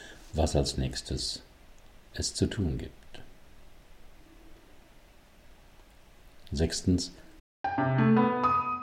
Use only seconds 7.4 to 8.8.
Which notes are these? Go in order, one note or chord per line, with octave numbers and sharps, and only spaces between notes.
G5
C3
A3
B3
D#6